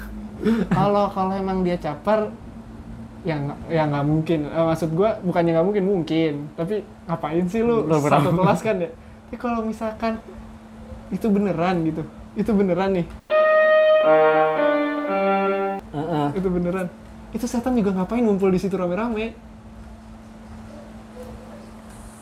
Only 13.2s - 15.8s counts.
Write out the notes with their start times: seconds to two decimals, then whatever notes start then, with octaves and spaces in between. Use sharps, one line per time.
13.30 D#5
14.04 D#3
14.56 D4
15.08 G3